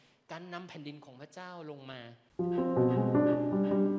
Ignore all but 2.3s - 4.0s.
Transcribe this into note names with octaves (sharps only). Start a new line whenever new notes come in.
F3
C4
B2
G#3
D4
D4
G3
G3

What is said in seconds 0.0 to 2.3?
การนำแผ่นดินของพระเจ้าลงมา